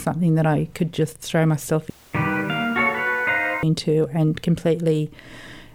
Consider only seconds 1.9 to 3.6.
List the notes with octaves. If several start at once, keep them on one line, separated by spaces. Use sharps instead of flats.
D#3 G3 G4 B4
A#3 F5
F#4 A4 C#5
B4
D#4 C5 F5 A#5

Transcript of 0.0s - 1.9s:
something that I could just throw myself